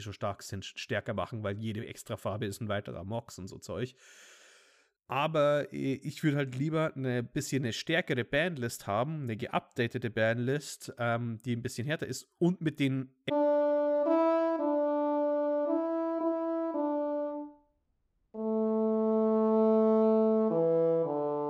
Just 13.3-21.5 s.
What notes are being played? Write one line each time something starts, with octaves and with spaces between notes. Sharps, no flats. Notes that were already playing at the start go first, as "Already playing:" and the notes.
Already playing: D4
E4
D4
E4
E4
D4
A3
E3
D3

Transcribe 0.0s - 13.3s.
schon stark sind, stärker machen, weil jede extra Farbe ist ein weiterer Mox und so Zeug. Aber äh, ich würde halt lieber eine bisschen eine stärkere Bandlist haben, eine geupdatete Bandlist, ähm, die ein bisschen härter ist und mit dem